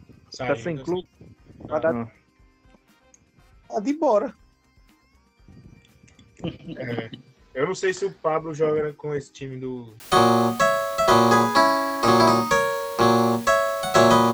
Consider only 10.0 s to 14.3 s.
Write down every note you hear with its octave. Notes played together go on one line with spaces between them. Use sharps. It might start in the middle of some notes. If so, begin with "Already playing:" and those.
A#2 F#3 D#5 F#5
C#5 E5
E5
A#2 F#3 B4 D#5
G#4 B4
C#4 E4
A#2 F#3 D#4
E4
D#4
A#4 C#5
A#2 F#3
C#5 E5
F#5
A#2 F#3 C#5 E5
B4 D#5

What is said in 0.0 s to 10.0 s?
Saiu, tá sem né? clube? Ah, tá de embora. É. Eu não sei se o Pablo joga com esse time do.